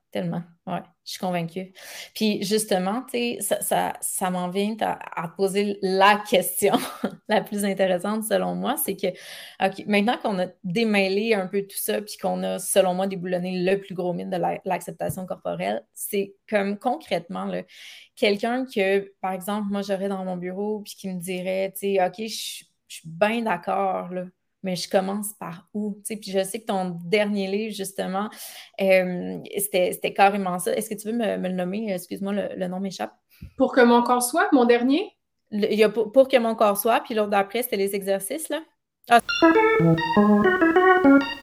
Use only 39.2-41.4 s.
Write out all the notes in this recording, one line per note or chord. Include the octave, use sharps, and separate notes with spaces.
F6
E4
A4
E3
A#5
G#3
F#4
E4
F#4
C#4
A#5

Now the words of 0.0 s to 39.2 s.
tellement. Oui, je suis convaincue. Puis justement, sais, ça, ça, m'en vient à, poser la question la plus intéressante selon moi, c'est que maintenant qu'on a démêlé un peu tout ça, puis qu'on a, selon moi, déboulonné le plus gros mythe de l'acceptation corporelle, c'est comme concrètement, quelqu'un que, par exemple, moi, j'aurais dans mon bureau, puis qui me dirait, tu sais, OK, je suis bien d'accord, là mais je commence par où? Puis je sais que ton dernier livre, justement, euh, c'était carrément ça. Est-ce que tu veux me, le nommer? Excuse-moi, le, nom m'échappe. Pour que mon corps soit, mon dernier? il y a pour, que mon corps soit, puis l'autre d'après, c'était les exercices, là. Ah,